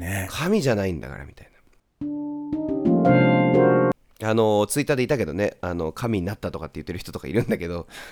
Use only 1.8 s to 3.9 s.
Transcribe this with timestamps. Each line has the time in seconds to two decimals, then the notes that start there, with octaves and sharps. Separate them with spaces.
2.01 D4
2.53 D#4
2.68 C#4 G4
2.85 F3 G3 A3 A#3 C#4 F4
3.05 C3 G#3 C#4 D4 C5 F5
3.53 D4 F#4 G#4 A#4 C5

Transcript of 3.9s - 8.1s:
あのツイッターでいたけどね、あの神になったとかって言ってる人とかいるんだけど、